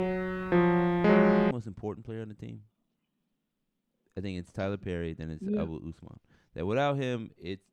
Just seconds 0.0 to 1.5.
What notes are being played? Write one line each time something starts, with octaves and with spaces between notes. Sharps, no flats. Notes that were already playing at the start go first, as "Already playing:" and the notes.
Already playing: F#3
F3
G#3
F#3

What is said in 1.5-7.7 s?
most important player on the team. I think it's Tylor Perry, then it's yeah. Abou Ousmane. That without him, it's